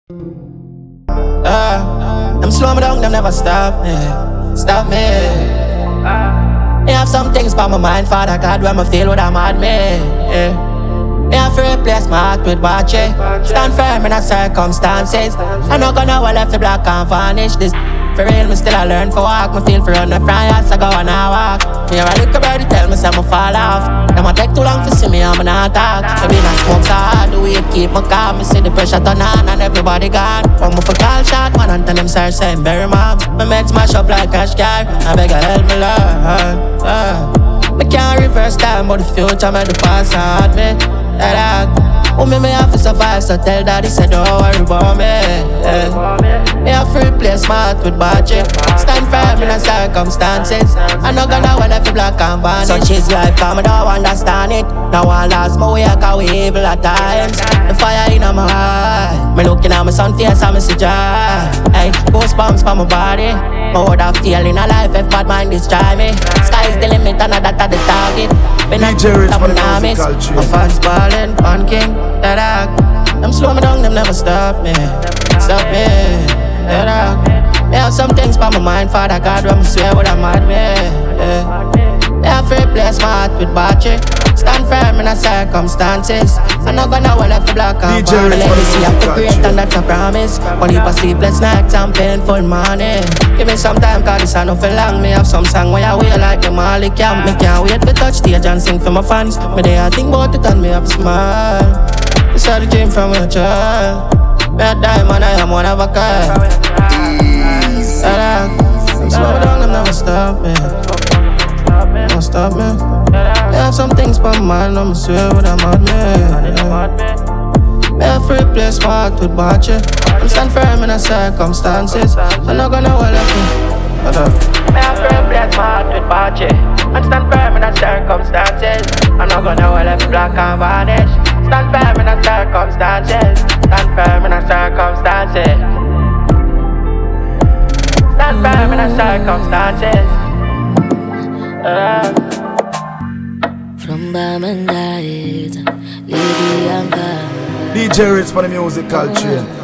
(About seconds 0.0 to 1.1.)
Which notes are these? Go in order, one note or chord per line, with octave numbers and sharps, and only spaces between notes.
F3
F1 F2 D3 E3